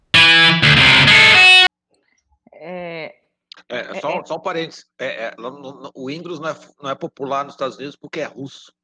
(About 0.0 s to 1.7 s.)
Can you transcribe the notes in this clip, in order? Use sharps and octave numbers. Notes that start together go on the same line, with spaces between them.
E3
D2
C#2 C3
G#3 A4
F#4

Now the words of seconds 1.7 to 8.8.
É, é, é, só, é, só um parênteses. É, é, no, no, o Ingros não é, não é popular nos Estados Unidos porque é russo.